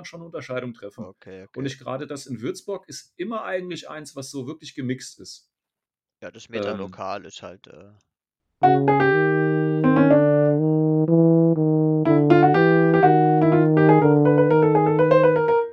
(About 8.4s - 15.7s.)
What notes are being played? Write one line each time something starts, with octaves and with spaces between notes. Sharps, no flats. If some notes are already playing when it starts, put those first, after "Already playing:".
C#3 F#4
G#4
G4
D#3
C4
C#4
D3 D4
D#3
E3
D#3
D3 E4
F4
F#4
E3 G4
G4
D#3 F#4
E4
F4
G4
G#4
D3 A#4
B4
B4
D#3 A#4
A4
G#4
A4
B4
C5
B4
A#4
A#4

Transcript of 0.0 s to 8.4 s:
schon eine Unterscheidung treffen. Okay, Und okay. ich gerade das in Würzburg ist immer eigentlich eins, was so wirklich gemixt ist. Ja, das Meta Ähm, lokal ist halt äh,